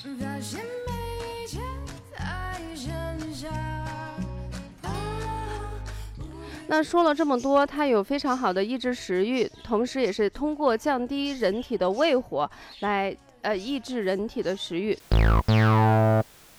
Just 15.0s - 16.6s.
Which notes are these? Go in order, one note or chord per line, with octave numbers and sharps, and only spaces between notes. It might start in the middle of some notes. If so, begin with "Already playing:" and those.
A1
A2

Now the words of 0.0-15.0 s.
发现没那。说了这么多，它有非常好的抑制食欲，同时也是通过降低人体的胃火来。呃抑制人体的食欲。